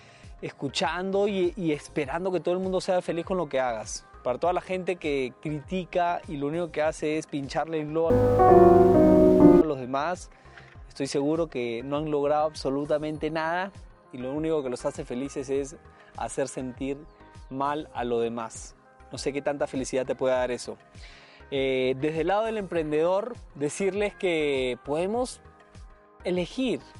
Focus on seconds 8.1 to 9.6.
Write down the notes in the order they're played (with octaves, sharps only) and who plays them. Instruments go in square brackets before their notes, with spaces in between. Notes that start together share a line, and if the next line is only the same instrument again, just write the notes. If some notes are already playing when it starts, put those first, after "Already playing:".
Already playing: [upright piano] G#1 B3
[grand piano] F#4
[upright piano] F#3 [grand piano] F4
[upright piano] F#3 [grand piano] D#4
[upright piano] F3 [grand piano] D4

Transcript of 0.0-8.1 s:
escuchando y, esperando que todo el mundo sea feliz con lo que hagas. Para toda la gente que critica y lo único que hace es pincharle el globo